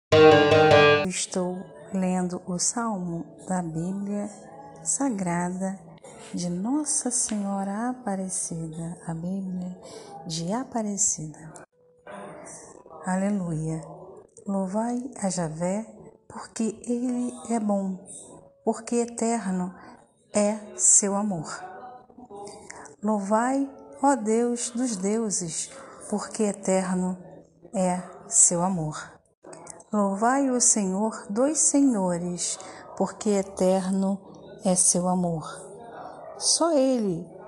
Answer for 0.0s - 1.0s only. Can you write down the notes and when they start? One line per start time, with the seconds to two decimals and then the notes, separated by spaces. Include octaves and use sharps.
0.12 D#3
0.31 D3
0.51 D#3
0.71 D3